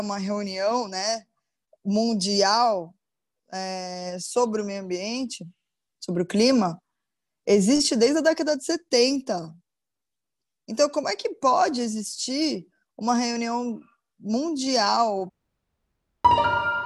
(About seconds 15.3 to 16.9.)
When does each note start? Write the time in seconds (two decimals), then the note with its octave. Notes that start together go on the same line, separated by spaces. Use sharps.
16.25 B5
16.31 A#5
16.38 D5
16.44 F6